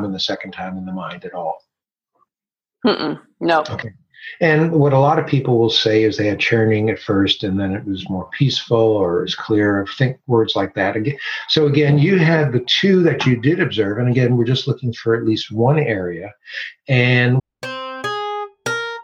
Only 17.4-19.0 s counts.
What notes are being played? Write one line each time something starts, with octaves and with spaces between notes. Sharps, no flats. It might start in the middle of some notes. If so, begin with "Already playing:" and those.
C4
G#4
A#4